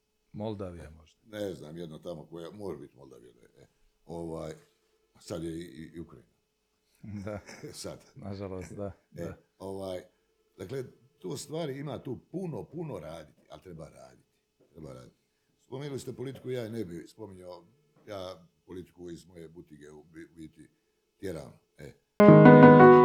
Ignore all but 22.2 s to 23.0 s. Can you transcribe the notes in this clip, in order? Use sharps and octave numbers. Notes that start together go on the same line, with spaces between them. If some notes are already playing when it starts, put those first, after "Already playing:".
Already playing: G#3
D#3
B3
B3
F#4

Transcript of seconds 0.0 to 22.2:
Moldavija možda. Ne znam, jedno tamo koja, može biti Moldavija da je. E, ovaj, sad je i, i Ukrajina. Da, sad. nažalost, da. E, da. ovaj, dakle, to stvari ima tu puno, puno raditi, ali treba raditi. Treba raditi. Spomenuli ste politiku, ja ne bi spominjao, ja politiku iz moje butige u bi- u biti tjeram. E.